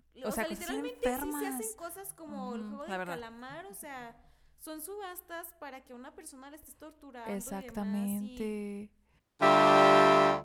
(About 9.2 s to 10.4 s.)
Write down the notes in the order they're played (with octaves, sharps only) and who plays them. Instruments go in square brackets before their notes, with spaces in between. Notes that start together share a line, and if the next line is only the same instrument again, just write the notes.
[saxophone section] D2 D3 G3 F4 G4 E5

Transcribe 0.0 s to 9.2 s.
O, O sea, sea, literalmente sí se hacen cosas como el Ujú, juego la del verdad. calamar, o sea, son subastas para que una persona la estés torturando. y demás, y- Exactamente.